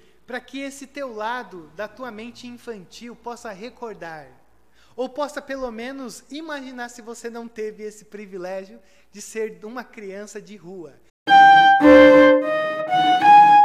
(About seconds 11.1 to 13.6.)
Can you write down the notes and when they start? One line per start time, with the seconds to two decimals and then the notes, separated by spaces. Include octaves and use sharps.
11.30 G5
11.81 D4 C5
12.44 D#5
12.90 F#5
13.25 G#5